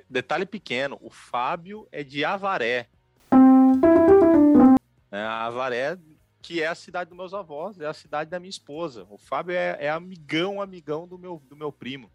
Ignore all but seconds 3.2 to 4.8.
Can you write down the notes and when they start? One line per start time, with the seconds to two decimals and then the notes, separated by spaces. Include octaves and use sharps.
3.32 C4
3.83 E4
3.96 E4
4.08 G4
4.22 E4
4.34 D4
4.55 B3
4.60 C4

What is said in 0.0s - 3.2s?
Detalhe pequeno: o Fábio é de Avaré.